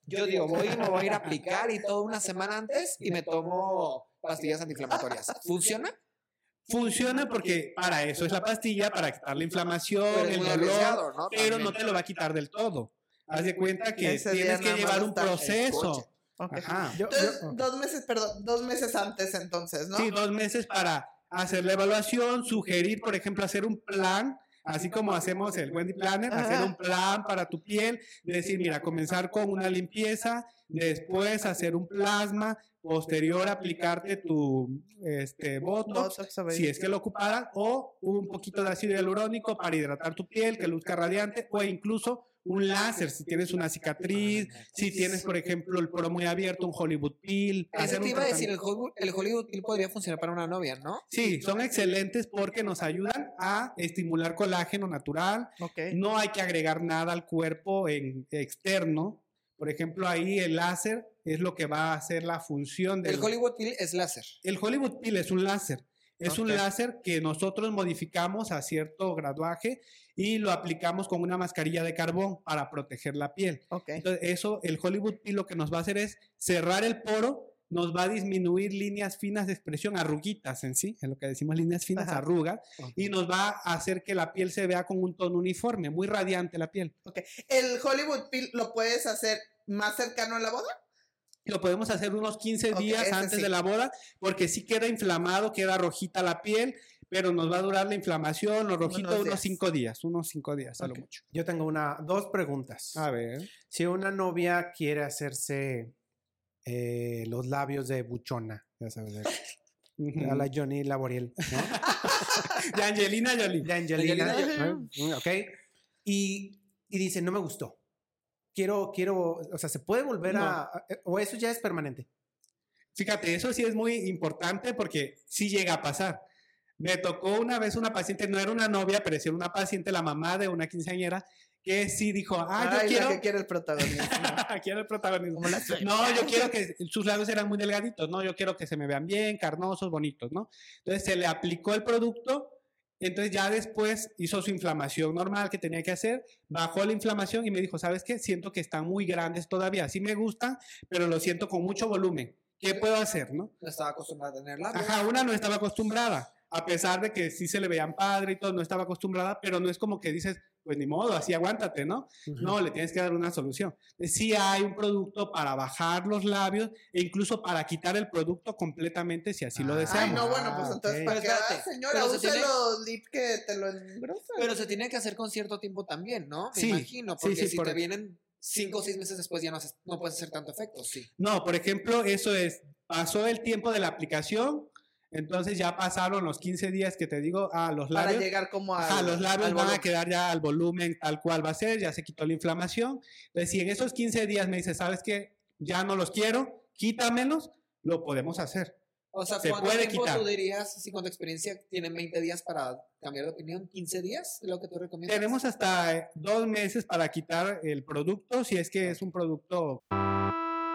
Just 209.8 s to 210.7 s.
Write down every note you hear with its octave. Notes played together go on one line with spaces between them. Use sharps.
G2 E4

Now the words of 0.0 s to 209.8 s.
Yo digo, voy y me voy a ir a aplicar y todo una semana antes y me tomo pastillas antiinflamatorias. ¿Funciona? Funciona porque para eso es la pastilla, para quitar la inflamación, Pero el dolor, ¿no? pero También. no te lo va a quitar del todo. Haz de cuenta que tienes que llevar un proceso. Escuche. Ok. Ajá. Yo- Entonces, yo- dos meses, perdón, dos meses antes entonces, ¿no? Sí, dos meses para hacer la evaluación, sugerir, por ejemplo, hacer un plan, así como hacemos el Wendy Planner, Ajá. hacer un plan para tu piel, decir, mira, comenzar con una limpieza, después hacer un plasma, posterior aplicarte tu este, botox, Botox, si es que lo ocuparan, o un poquito de ácido hialurónico para hidratar tu piel, que luzca radiante, o incluso un láser si tienes una cicatriz, si tienes, por ejemplo, el poro muy abierto, un Hollywood peel. Ese hacer te iba a decir, el Hollywood, el Hollywood Peel podría funcionar para una novia, ¿no? Sí, son excelentes porque nos ayudan a estimular colágeno natural. Ok. No hay que agregar nada al cuerpo en externo. Por ejemplo, ahí el láser es lo que va a hacer la función del El Hollywood Peel es láser. el Hollywood Peel es un láser. Es un láser que nosotros modificamos a cierto graduaje y lo aplicamos con una mascarilla de carbón para proteger la piel. Ok. Entonces, eso, el Hollywood Peel lo que nos va a hacer es cerrar el poro, nos va a disminuir líneas finas de expresión, arruguitas en sí, en lo que decimos líneas finas, Ajá. arrugas, y nos va a hacer que la piel se vea con un tono uniforme, muy radiante la piel. ¿El Hollywood Peel lo puedes hacer más cercano a la boda? Lo podemos hacer unos 15 Ok, días antes sí. de la boda, porque sí queda inflamado, queda rojita la piel, pero nos va a durar la inflamación, lo rojito, Unos unos días. 5 días, unos 5 días, a lo mucho. Yo tengo una, dos preguntas. A ver. Si una novia quiere hacerse eh, los labios de buchona, ya sabes, a la Johnny Laboriel, ¿no? De Angelina Jolie. De Angelina, ok. Y, y dice, no me gustó. Quiero, quiero, o sea, ¿se puede volver a, a- o eso ya es permanente? Fíjate, eso sí es muy importante porque sí llega a pasar. Me tocó una vez una paciente, no era una novia, pero sí era una paciente, la mamá de una quinceañera, que sí dijo, ah, yo Ay, quiero, que quiere el protagonismo. quiero el protagonismo. No, yo quiero que sus labios eran muy delgaditos, ¿no? Yo quiero que se me vean bien, carnosos, bonitos, ¿no? Entonces se le aplicó el producto, entonces ya después hizo su inflamación normal que tenía que hacer, bajó la inflamación y me dijo, ¿sabes qué? Siento que están muy grandes todavía, sí me gustan, pero lo siento con mucho volumen. ¿qué puedo hacer, no? No estaba acostumbrada a tener labios. Ajá, una no estaba acostumbrada, a pesar de que sí se le veían padre y todo, no estaba acostumbrada, pero no es como que dices, pues ni modo, así aguántate, ¿no? Ujú. No, le tienes que dar una solución. Sí hay un producto para bajar los labios e incluso para quitar el producto completamente si así lo Ah, Ay, deseamos. no, bueno, pues Ah, entonces, ok. ¿para Pero qué espérate, vas, señora? pero se Usa tiene- los lip que te lo engrosan. Pero se tiene que hacer con cierto tiempo también, ¿no? Me Sí, imagino, sí, porque sí, si por- te vienen cinco o seis meses después ya no, haces- no puedes hacer tanto efecto, sí. No, por ejemplo, eso es, pasó el tiempo de la aplicación, entonces ya pasaron los 15 días que te digo, ah, los para labios. llegar como a. Ajá, los labios van a quedar ya al volumen tal cual va a ser, ya se quitó la inflamación. Entonces, si en esos 15 días me dices, ¿sabes qué? Ya no los quiero, quítamelos, lo podemos hacer. O sea, Se ¿cuánto puede tiempo quitar. tú dirías, si con tu experiencia tienen 20 días para cambiar de opinión? ¿15 días? ¿Es lo que tú recomiendas? Tenemos hasta eh, dos meses para quitar el producto, si es que es un producto